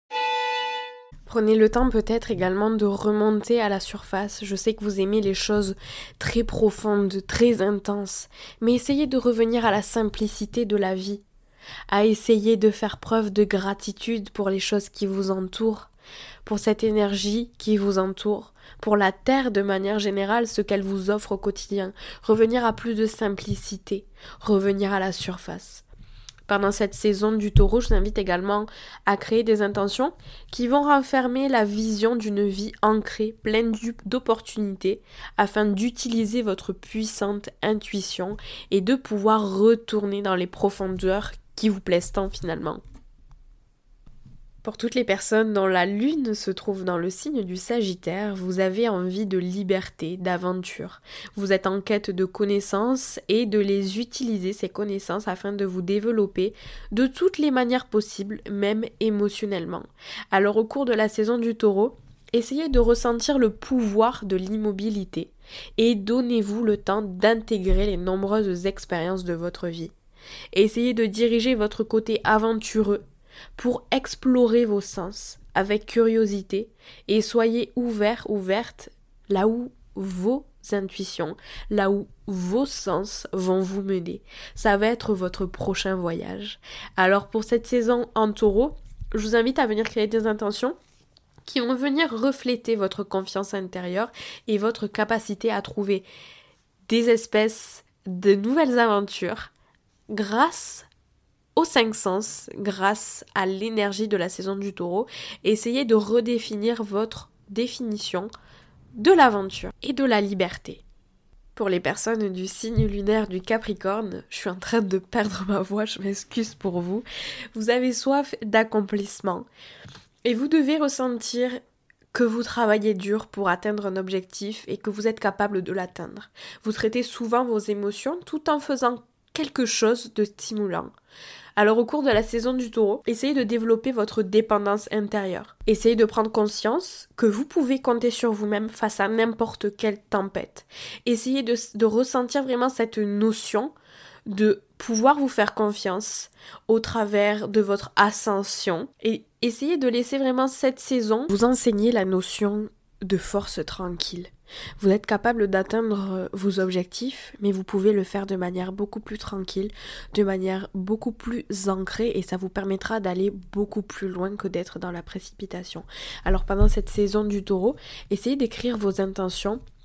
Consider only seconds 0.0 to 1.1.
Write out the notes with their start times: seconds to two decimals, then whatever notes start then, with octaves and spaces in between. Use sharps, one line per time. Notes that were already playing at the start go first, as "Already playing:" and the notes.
0.11 B4 A5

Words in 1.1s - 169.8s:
Prenez le temps peut-être également de remonter à la surface. Je sais que vous aimez les choses très profondes, très intenses, mais essayez de revenir à la simplicité de la vie, à essayer de faire preuve de gratitude pour les choses qui vous entourent, pour cette énergie qui vous entoure, pour la Terre de manière générale, ce qu'elle vous offre au quotidien. Revenir à plus de simplicité, revenir à la surface pendant cette saison du taureau, je vous invite également à créer des intentions qui vont renfermer la vision d'une vie ancrée, pleine d'opportunités, afin d'utiliser votre puissante intuition et de pouvoir retourner dans les profondeurs qui vous plaisent tant finalement. Pour toutes les personnes dont la lune se trouve dans le signe du Sagittaire, vous avez envie de liberté, d'aventure. Vous êtes en quête de connaissances et de les utiliser, ces connaissances, afin de vous développer de toutes les manières possibles, même émotionnellement. Alors au cours de la saison du taureau, essayez de ressentir le pouvoir de l'immobilité et donnez-vous le temps d'intégrer les nombreuses expériences de votre vie. Essayez de diriger votre côté aventureux pour explorer vos sens avec curiosité et soyez ouverts, ouvertes là où vos intuitions, là où vos sens vont vous mener. Ça va être votre prochain voyage. Alors pour cette saison en taureau, je vous invite à venir créer des intentions qui vont venir refléter votre confiance intérieure et votre capacité à trouver des espèces de nouvelles aventures grâce aux cinq sens grâce à l'énergie de la saison du taureau. Essayez de redéfinir votre définition de l'aventure et de la liberté. Pour les personnes du signe lunaire du Capricorne, je suis en train de perdre ma voix, je m'excuse pour vous. Vous avez soif d'accomplissement et vous devez ressentir que vous travaillez dur pour atteindre un objectif et que vous êtes capable de l'atteindre. Vous traitez souvent vos émotions tout en faisant quelque chose de stimulant. Alors au cours de la saison du taureau, essayez de développer votre dépendance intérieure. Essayez de prendre conscience que vous pouvez compter sur vous-même face à n'importe quelle tempête. Essayez de, de ressentir vraiment cette notion de pouvoir vous faire confiance au travers de votre ascension et essayez de laisser vraiment cette saison vous enseigner la notion de force tranquille. Vous êtes capable d'atteindre euh, vos objectifs, mais vous pouvez le faire de manière beaucoup plus tranquille, de manière beaucoup plus ancrée, et ça vous permettra d'aller beaucoup plus loin que d'être dans la précipitation. Alors pendant cette saison du taureau, essayez d'écrire vos intentions